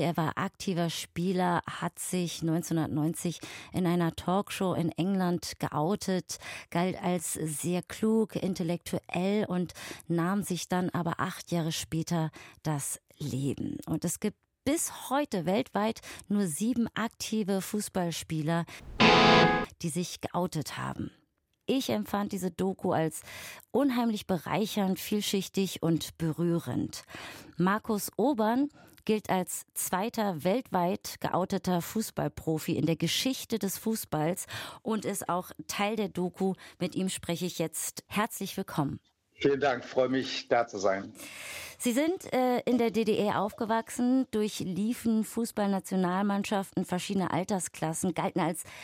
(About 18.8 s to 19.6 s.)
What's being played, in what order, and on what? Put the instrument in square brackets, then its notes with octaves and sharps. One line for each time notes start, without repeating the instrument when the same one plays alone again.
[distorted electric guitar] E3 F3 [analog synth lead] A3 [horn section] B3 G#4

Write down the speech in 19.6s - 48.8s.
die sich geoutet haben. Ich empfand diese Doku als unheimlich bereichernd, vielschichtig und berührend. Markus Obern gilt als zweiter weltweit geouteter Fußballprofi in der Geschichte des Fußballs und ist auch Teil der Doku. Mit ihm spreche ich jetzt. Herzlich willkommen. Vielen Dank, freue mich, da zu sein. Sie sind äh, in der DDR aufgewachsen, durchliefen Fußballnationalmannschaften verschiedener Altersklassen, galten als